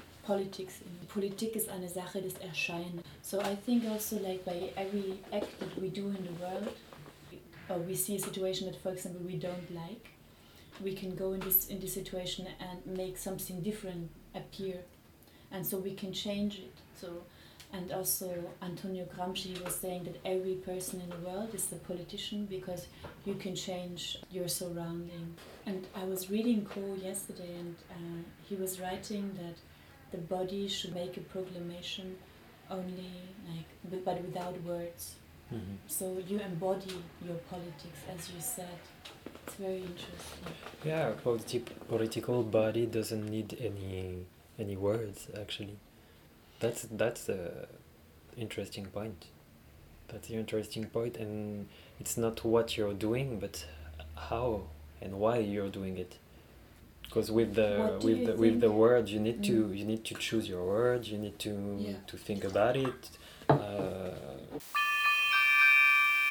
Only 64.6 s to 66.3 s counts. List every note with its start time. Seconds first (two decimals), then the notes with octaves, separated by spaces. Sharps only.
64.75 D6 A6 D#7 G7
65.03 D6 A6 D#7 G7
65.31 D6 G6 D7
65.60 D6 G6 D7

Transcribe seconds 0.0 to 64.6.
politics. Politik ist eine Sache des Erscheinen. So I think also like by every act that we do in the world, or we see a situation that, for example, we don't like, we can go in this in this situation and make something different appear, and so we can change it. So, and also Antonio Gramsci was saying that every person in the world is a politician because you can change your surrounding. And I was reading Ko yesterday, and uh, he was writing that the body should make a proclamation only like but- without words. Mhm. So you embody your politics, as you said. It's very interesting. Yeah, politi- political body doesn't need any any words actually. That's that's a interesting point. That's an interesting point, and it's not what you're doing, but how and why you're doing it. Because with the with you the with the word, you need to Mm. you need to choose your words. You need to Yeah. to think about it. Uh,